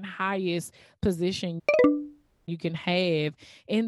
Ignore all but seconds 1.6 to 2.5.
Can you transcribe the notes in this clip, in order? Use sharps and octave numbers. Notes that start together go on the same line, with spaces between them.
D5
D#5
B4
D4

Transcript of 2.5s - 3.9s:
you can have in